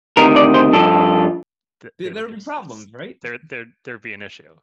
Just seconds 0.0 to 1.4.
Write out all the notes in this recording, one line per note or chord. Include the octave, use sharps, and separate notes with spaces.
D2 C3 D#3 A#4
D5
C5
G2 F3 A4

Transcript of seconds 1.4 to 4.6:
th- There, would be problems, right? There there there'd be an issue.